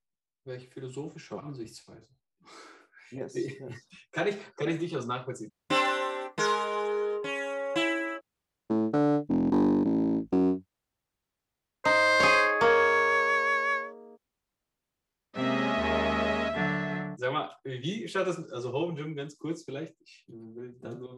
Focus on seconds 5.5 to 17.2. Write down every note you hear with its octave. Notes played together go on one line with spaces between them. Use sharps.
C4 D4 G4
G#3 A#4
C#4
E4
A2
D3
F1
G1
A1
F#2
D#4 C5
G#4 C#5
A#3 C#5
C3 G#3 A#3 C#4 D#5 E5
D#2
D3 F#3